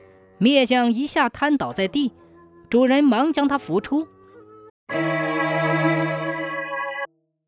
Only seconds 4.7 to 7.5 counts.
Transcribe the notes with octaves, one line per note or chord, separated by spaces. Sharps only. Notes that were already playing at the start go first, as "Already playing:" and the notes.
D#3 E4 C#5 G#5 B5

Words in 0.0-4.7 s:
篾匠一下瘫倒在地，主人忙将他扶出。